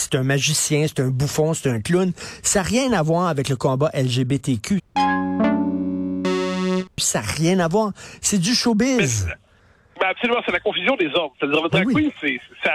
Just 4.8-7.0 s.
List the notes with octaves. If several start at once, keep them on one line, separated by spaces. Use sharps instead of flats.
F#2 G#5 C6 G#6
A3 D4
F#3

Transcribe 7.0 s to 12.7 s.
Ça n'a rien à voir. C'est du showbiz. Ben absolument, c'est la confusion des ordres. C'est-à-dire, le drag Ben oui. queen, c'est, ça